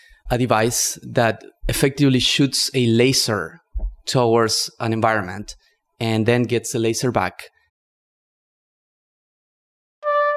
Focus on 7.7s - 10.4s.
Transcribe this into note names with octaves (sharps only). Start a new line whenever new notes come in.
D5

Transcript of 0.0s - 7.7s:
a device that effectively shoots a laser towards an environment and then gets the laser back.